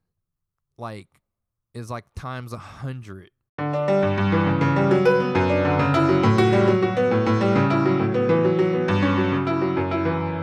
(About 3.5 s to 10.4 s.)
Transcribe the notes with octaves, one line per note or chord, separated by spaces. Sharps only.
D3
D4
G3
G2
G2
E3
C#3
C#3
G3
F#3
B4
B3
F#2
D4
D3
C#3
E4
F#3
A2
F#4
G3
F#3
F#4
B3
A2
A2
G3
C#3
E4
F#3
A2
B3
E3
F#3
F#3
B3
G2
C#4
F#3
C#3
E4
F#3
F#2
E4
E3